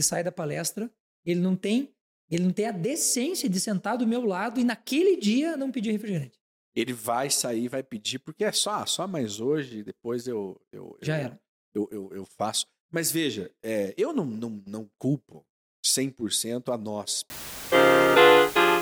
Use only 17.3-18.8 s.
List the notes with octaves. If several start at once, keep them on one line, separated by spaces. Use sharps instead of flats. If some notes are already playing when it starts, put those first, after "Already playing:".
C#3 F3 D#4 G4 A#4 C5
D3 D4 F4 G#4 B4
F3 D4 F4 G4 G#4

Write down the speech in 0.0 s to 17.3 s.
sai da palestra, ele não tem, ele não tem a decência de sentar do meu lado e naquele dia não pedir refrigerante. ele vai sair, vai pedir, porque é só, só mais hoje, depois eu. eu Já eu, era. Eu, eu, eu faço. Mas veja, é, eu não, não, não culpo 100% a nós,